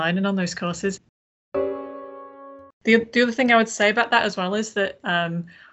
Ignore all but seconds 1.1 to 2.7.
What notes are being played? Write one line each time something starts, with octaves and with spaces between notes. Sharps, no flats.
C#4 G4 G#4 B4 D5